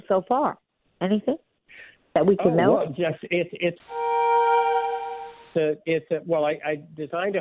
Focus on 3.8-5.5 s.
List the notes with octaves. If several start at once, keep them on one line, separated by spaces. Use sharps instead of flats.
A#4 G5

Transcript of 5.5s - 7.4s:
a it's a well, I, I designed a